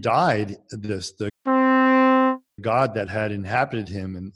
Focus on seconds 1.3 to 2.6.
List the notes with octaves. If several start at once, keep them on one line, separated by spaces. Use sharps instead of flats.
C4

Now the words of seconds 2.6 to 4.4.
god that had inhabited him and